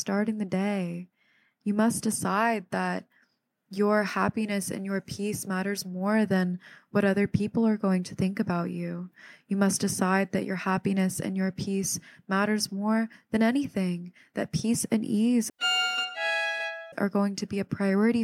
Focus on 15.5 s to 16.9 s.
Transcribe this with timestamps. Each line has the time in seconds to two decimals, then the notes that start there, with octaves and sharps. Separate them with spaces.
15.61 F#5 F6
16.16 E5 G#5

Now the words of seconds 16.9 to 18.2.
are going to be a priority